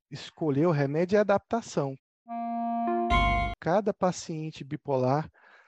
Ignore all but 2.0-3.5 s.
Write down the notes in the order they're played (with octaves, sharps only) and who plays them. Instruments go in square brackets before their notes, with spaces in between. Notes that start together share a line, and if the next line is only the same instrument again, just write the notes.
[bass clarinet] A#3
[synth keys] F4
[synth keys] G1 C#2 [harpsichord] F4 C6 C#6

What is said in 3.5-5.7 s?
Cada paciente bipolar